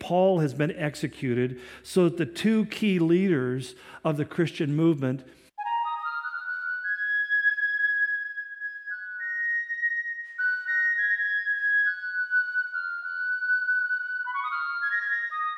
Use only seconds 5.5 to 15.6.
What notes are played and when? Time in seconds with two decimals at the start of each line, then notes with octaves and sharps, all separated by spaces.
5.58 G#5
5.65 A#5
5.85 D#6
5.99 D#6
6.05 F6
6.24 F#6
6.35 F6
6.47 F#6
6.84 G#6
8.60 G#6
8.91 F#6
9.20 A#6
10.38 F#6
10.67 A#6
10.98 G#6
11.08 A#6
11.19 G#6
11.56 G#6
11.86 F#6
12.74 F6
13.04 F#6
14.26 B5
14.34 C#6
14.44 D#6
14.51 F6
14.82 G#6
14.92 A#6
15.01 G#6
15.11 A#6
15.31 D#6